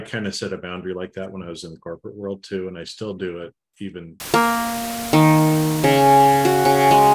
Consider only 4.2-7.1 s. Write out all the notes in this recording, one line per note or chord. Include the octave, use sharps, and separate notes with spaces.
A#3
D#3
C#3
F#4
C#3
G#3